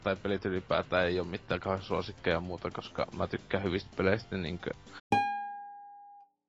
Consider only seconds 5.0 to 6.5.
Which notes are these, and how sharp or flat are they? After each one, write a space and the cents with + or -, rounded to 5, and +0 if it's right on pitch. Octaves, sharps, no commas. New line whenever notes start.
G#5 -35